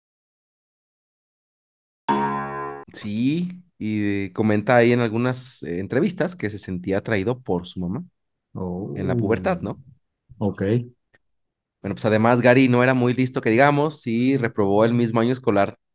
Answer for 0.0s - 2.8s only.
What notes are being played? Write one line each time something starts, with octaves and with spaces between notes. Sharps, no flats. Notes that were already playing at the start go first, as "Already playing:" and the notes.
C#2 A#5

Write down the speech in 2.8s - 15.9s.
sí, y comenta ahí en algunas eh, entrevistas que se sentía atraído por su mamá en la Oh, pubertad, ¿no? ok. Bueno, pues además Gary no era muy listo, que digamos, y reprobó el mismo año escolar